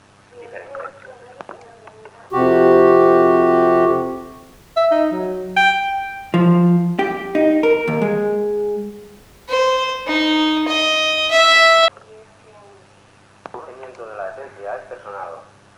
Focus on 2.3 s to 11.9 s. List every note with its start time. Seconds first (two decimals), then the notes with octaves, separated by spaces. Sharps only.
2.32 F2 C3 F#4 G4
4.77 E5
4.92 D#4
5.11 F#3
5.57 G5
6.34 F3
6.99 G4
7.35 D#4
7.63 A#4
7.88 D#2
8.02 G#3
9.49 C5
10.06 D#4
10.68 D#5
11.31 E5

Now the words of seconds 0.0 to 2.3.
diferente.